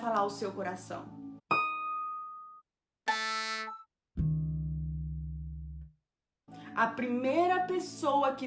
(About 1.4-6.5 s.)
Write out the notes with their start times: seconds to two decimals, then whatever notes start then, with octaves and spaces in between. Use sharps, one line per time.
1.51 D#6
3.08 A3 A5 E6
4.17 C#2 D#3